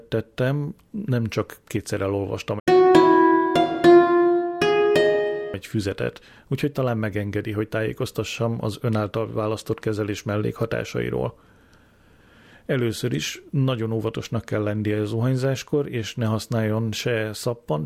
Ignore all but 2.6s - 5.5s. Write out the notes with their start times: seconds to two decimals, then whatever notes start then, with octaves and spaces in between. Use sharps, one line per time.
2.68 F#4
2.95 E4
3.55 F5
3.84 F4
4.62 G#4
4.96 D#5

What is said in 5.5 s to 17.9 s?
egy füzetet, úgyhogy talán megengedi, hogy tájékoztassam az ön által választott kezelés mellékhatásairól. Először is nagyon óvatosnak kell lennie a zuhanyzáskor, és ne használjon se szappan,